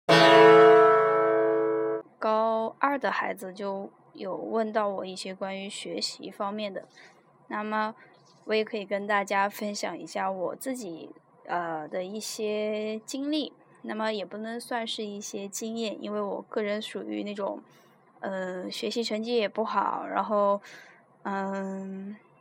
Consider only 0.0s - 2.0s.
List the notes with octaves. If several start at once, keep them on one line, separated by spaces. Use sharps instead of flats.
C#3 E3 A3